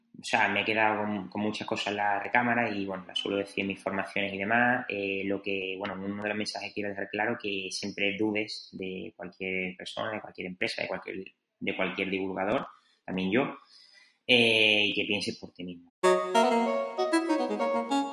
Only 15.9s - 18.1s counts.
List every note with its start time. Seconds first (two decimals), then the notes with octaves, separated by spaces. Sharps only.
16.04 F#3 D#5
16.35 A#3 E5
16.44 B3
16.51 A#3
16.66 C#5
16.98 F#4 D#5
17.13 E4
17.29 D#4 C#5
17.40 B3
17.50 G#3
17.59 A#3 C#5
17.75 A#3
17.91 C#4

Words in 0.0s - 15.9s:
o sea, me he quedado con, muchas cosas en la recámara y bueno, las suelo decir mis formaciones y demás. Eh, lo que, bueno, uno de los mensajes que quiero dejar claro que siempre dudes de cualquier persona, de cualquier empresa, de cualquier, de cualquier divulgador, también yo, eh, y que pienses por ti mismo.